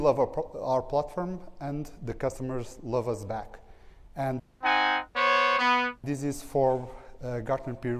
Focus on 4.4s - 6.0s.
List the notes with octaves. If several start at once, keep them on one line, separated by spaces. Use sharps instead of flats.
C4 D#4 F#5 G#5
B3 C5 C#5
B3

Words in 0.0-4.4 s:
love our, our platform, and the customers love us back. And